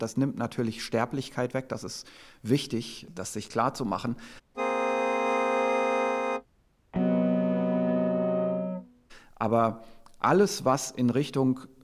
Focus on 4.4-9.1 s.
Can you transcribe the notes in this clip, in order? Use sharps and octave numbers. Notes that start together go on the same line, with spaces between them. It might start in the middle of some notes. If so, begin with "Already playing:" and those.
A#3 C4 G#4 C5 D#6
C3 F#3 B3 F#4 D#5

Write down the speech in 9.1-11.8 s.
Aber alles, was in Richtung